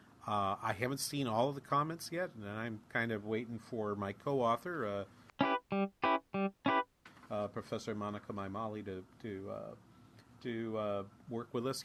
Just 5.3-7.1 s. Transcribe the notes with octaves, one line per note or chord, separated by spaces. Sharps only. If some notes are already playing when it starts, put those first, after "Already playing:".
C#4 E4 G4 B4
G3
C#4 E4 G4 B4
G3
C#4 E4 G4 B4